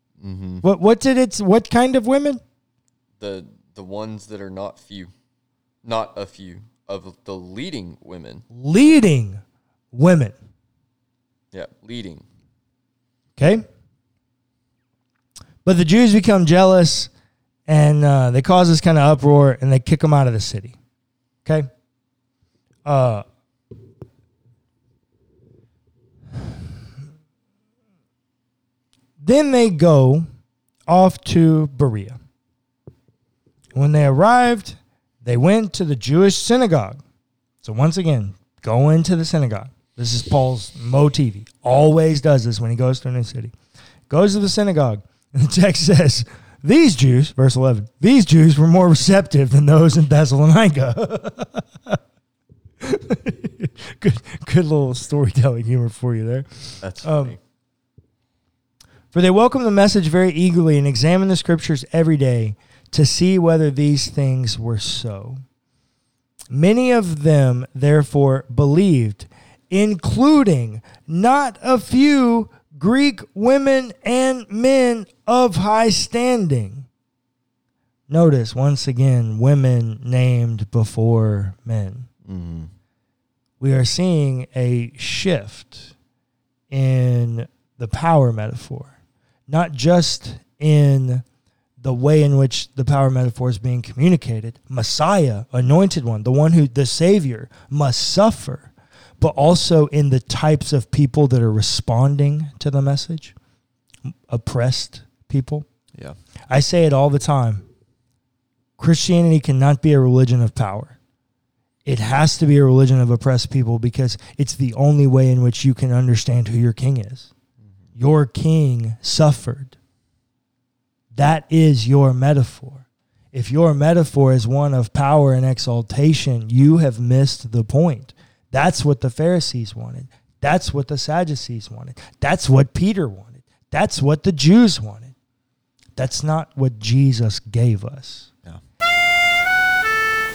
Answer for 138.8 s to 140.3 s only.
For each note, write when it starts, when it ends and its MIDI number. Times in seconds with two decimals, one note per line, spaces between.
138.82 139.40 77
139.46 139.81 78
139.83 140.28 69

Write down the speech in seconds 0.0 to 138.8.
Mm-hmm. What what did it what kind of women? The the ones that are not few, not a few of the leading women. Leading women. Yeah, leading. Okay? But the Jews become jealous and uh, they cause this kind of uproar and they kick them out of the city. Okay? Uh, then they go off to Berea. When they arrived, they went to the Jewish synagogue. So once again, go into the synagogue. This is Paul's motif. He always does this when he goes to a new city. Goes to the synagogue, and the text says, These Jews, verse 11, these Jews were more receptive than those in Thessalonica. good, good little storytelling humor for you there. That's Um, funny. For they welcomed the message very eagerly and examined the scriptures every day to see whether these things were so. Many of them, therefore, believed, including not a few Greek women and men of high standing. Notice once again, women named before men mm-hmm. we are seeing a shift in the power metaphor, not just in the way in which the power metaphor is being communicated. Messiah, anointed one, the one who, the Savior, must suffer, but also in the types of people that are responding to the message, oppressed people. Yeah. I say it all the time. Christianity cannot be a religion of power. It has to be a religion of oppressed people because it's the only way in which you can understand who your king is. Your king suffered. That is your metaphor. If your metaphor is one of power and exaltation, you have missed the point. That's what the Pharisees wanted. That's what the Sadducees wanted. That's what Peter wanted. That's what the Jews wanted. That's not what Jesus gave us. Yeah.